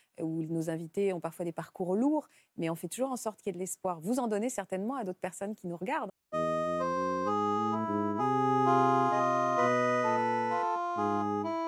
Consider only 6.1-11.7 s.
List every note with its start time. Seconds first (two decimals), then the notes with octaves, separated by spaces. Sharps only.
6.33 E2 D#5
6.64 F2
6.80 C5
6.95 F#2
7.26 G#2 G#4
7.57 A2
7.72 E4
7.88 G#2
8.19 C3 G#4
8.66 F4
9.11 C3 D#5
9.58 B2 B4
10.04 A#2 A4
10.50 F4
10.97 G#2 G#4
11.44 E4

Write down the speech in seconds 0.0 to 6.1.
euh, où nos invités ont parfois des parcours lourds, mais on fait toujours en sorte qu'il y ait de l'espoir. Vous en donnez certainement à d'autres personnes qui nous regardent.